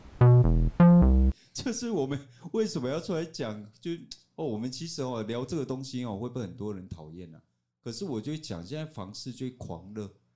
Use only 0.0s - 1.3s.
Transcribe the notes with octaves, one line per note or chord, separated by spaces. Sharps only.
B2
E1
F3
C2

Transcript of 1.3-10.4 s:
就是我们为什么要出来讲？就哦，我们其实哦聊这个东西哦，会被很多人讨厌呢？可是我就讲，现在房市最狂热，